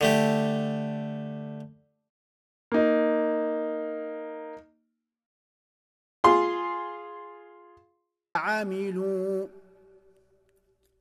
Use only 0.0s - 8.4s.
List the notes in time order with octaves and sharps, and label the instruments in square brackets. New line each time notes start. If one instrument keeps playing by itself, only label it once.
[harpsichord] D3 A3 G4
[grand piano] A#3 D#4
[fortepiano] F4 G#4 C6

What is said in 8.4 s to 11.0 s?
عملوا